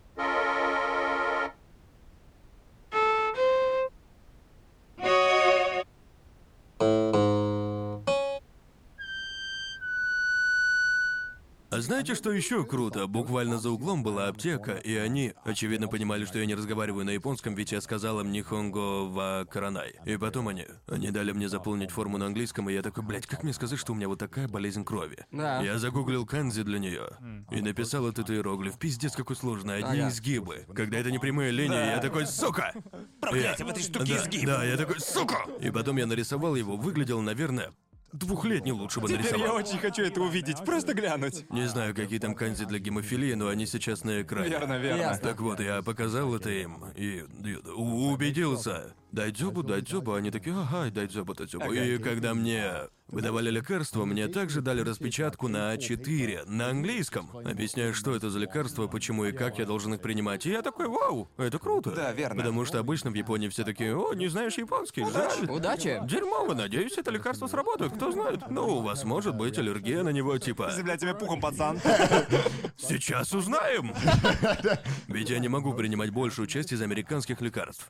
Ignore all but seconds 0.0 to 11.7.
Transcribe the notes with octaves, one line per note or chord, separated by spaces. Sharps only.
C#4 F4 A4 A#4 D#5
A4
C5
F#4 C#5 D#5
A2
G#2
C#4
G6
F#6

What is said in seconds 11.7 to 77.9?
А знаете, что еще круто? Буквально за углом была аптека, и они, очевидно, понимали, что я не разговариваю на японском, ведь я сказал им нихонго ва каранай. И потом они, они дали мне заполнить форму на английском, и я такой, блядь, как мне сказать, что у меня вот такая болезнь крови? Да. Я загуглил канзи для нее и написал этот иероглиф. Пиздец, какой сложный, одни Ага. изгибы. Когда это не прямые линии, я такой, сука! Проклятие, в этой штуке да, изгиб. Да, я такой, сука! И потом я нарисовал его, выглядел, наверное, двухлетний лучше бы Теперь нарисовал. я очень хочу это увидеть, просто глянуть. Не знаю, какие там канзи для гемофилии, но они сейчас на экране. Верно, верно. Ясно. Так вот, я показал это им и, и у- убедился. Дай дзюбу, дай дзюбу. Они такие, ага, дай дзюбу, дай дзюбу. И когда мне выдавали лекарства, мне также дали распечатку на А4 на английском, объясняя, что это за лекарства, почему и как я должен их принимать. И я такой, вау, это круто. Да, верно. Потому что обычно в Японии все такие, о, не знаешь японский, жаль. Удачи. Дерьмово, надеюсь, это лекарство сработает, кто знает. Ну, у вас может быть аллергия на него, типа... Земля тебе пухом, пацан. Сейчас узнаем! Ведь я не могу принимать большую часть из американских лекарств.